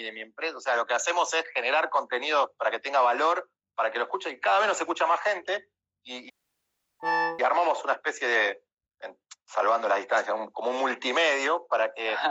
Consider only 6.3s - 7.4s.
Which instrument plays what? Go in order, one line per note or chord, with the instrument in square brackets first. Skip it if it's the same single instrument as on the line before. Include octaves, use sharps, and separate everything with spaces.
[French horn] E3 [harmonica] A5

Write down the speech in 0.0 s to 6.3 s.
de mi empresa, o sea, lo que hacemos es generar contenido para que tenga valor, para que lo escuche y cada vez nos escucha más gente y,